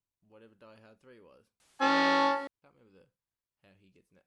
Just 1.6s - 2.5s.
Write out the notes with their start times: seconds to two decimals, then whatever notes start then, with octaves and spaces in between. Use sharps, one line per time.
1.81 C#4 A5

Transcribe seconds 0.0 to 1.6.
whatever Die Hard Three was.